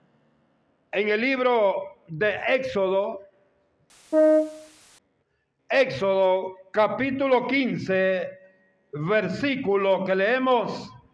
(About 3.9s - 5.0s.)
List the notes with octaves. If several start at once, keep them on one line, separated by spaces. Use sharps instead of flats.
D#4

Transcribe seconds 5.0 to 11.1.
Éxodo capítulo 15, versículo que leemos